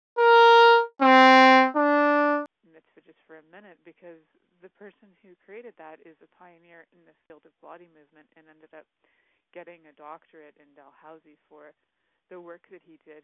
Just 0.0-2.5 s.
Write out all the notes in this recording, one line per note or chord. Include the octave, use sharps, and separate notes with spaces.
A#4
C4
D4